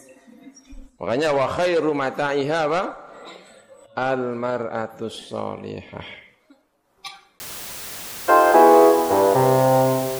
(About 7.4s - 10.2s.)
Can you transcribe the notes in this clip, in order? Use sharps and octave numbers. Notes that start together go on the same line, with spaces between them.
D#4 F4 G4 A4 C5
B3 E4 F#4 G#4
G2
C3